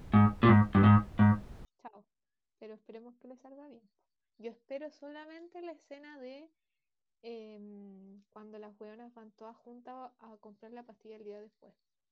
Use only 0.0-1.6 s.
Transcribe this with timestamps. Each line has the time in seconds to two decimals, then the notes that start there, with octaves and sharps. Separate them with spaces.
0.14 G#2
0.43 A#2
0.49 G#2
0.75 G2
0.84 G#2
1.19 G#2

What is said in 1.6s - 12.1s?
chao. Pero esperemos que le salga bien. Yo espero solamente la escena de em, cuando las hueonas van todas juntas a, comprar la pastilla el día después.